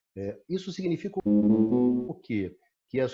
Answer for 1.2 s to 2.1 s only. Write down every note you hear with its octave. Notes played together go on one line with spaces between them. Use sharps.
G#2
G#2
A2
B2